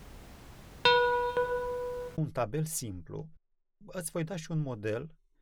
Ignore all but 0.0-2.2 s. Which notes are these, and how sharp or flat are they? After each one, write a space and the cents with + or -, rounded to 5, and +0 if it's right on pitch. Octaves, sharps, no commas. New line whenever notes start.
B4 -25
B4 -5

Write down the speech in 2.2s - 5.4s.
un tabel simplu. Îți voi da și un model